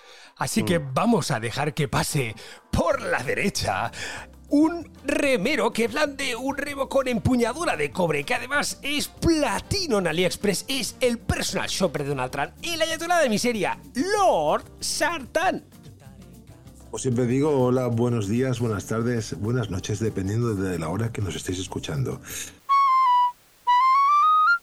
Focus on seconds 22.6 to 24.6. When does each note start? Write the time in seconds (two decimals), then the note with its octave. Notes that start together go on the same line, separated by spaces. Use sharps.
22.70 C#6
22.88 C6
23.06 B5
23.67 B5
23.81 C6
23.95 C#6
24.09 D6
24.23 D#6
24.47 F6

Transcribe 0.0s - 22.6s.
Así que vamos a dejar que pase por la derecha un remero que blande un remo con empuñadura de cobre, que además es platino en AliExpress, es el personal shopper de Donald Trump y la ayatollah de miseria, Lord Sartan. Os siempre digo hola, buenos días, buenas tardes, buenas noches, dependiendo de la hora que nos estéis escuchando.